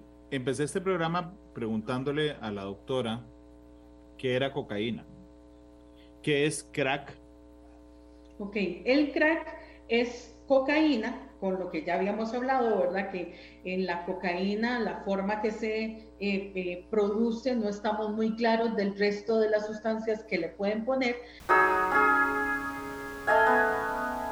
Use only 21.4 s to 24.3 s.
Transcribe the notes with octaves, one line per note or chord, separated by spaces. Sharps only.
F#3 D#4 G#4 E6
C#4 G#4
A3 D#5 F5 G#5
B3